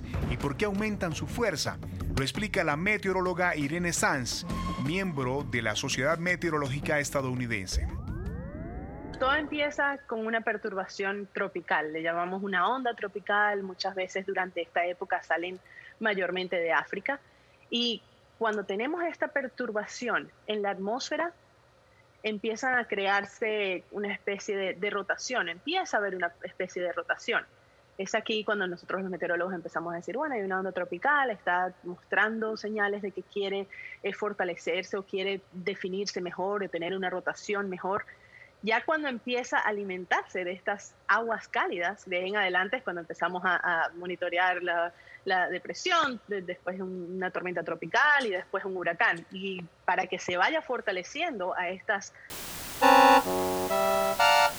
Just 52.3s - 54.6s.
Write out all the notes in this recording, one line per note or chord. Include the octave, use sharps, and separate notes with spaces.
C4 C#4 B4 A5 A#5
F#2
G3 E5
D5 F5 F#5 A5 A#5 F6